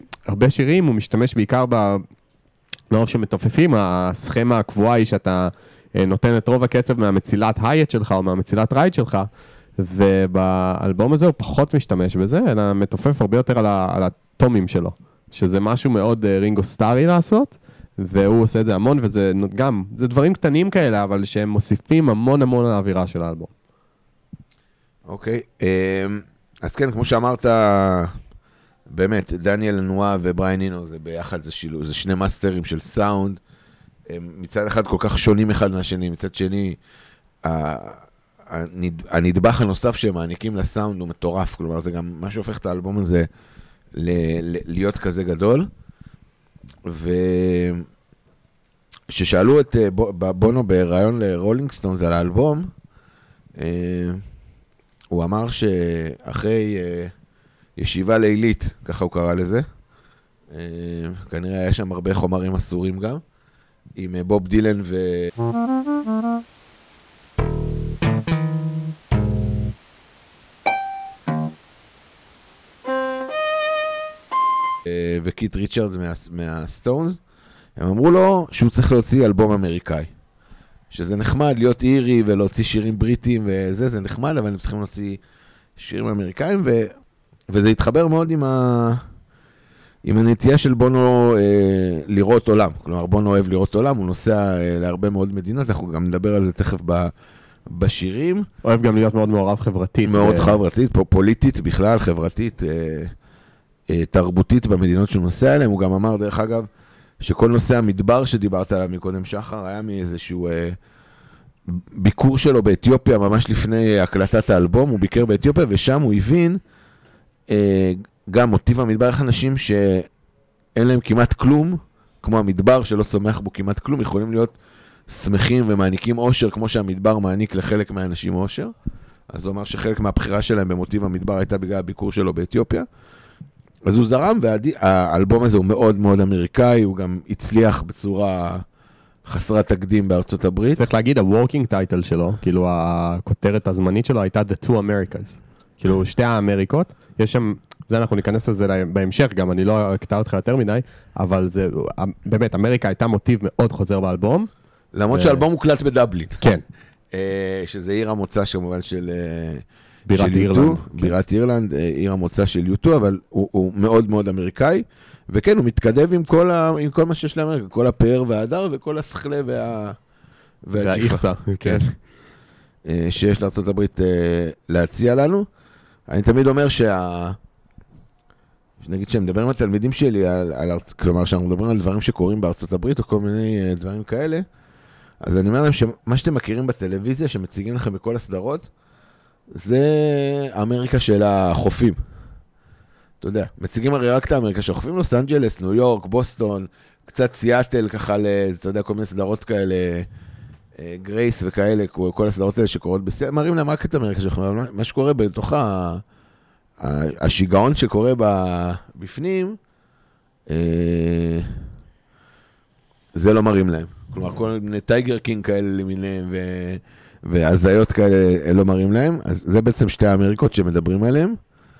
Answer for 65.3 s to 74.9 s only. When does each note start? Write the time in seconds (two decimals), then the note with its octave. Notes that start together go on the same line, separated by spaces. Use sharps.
65.38 A#2
65.52 A#3
65.67 C4
65.85 D4
66.05 A3
66.22 A#3
67.38 D#1
68.02 A2 D3 E3
68.27 D#3 E3
69.11 B1 G#2
70.67 G5
71.28 D#2
72.86 C4
73.31 D#5
74.32 C6